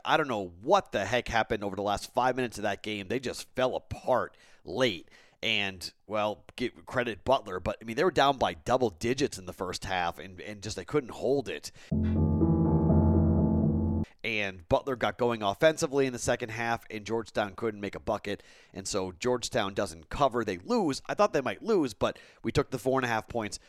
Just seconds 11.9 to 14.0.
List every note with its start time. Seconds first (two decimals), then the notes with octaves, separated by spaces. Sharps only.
11.91 F1
12.16 D#2
12.41 E3
12.65 D#2
12.89 F1
13.14 E3
13.38 F1
13.63 F1